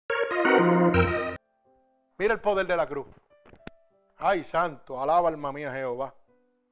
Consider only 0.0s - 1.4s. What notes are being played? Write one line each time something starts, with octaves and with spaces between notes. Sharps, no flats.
A#4 C#5
F4 D#5
C4 D#4 F#4 A#4 B4 F#5
F3 D#4 F4
F2 A#4 G5 E6
D#5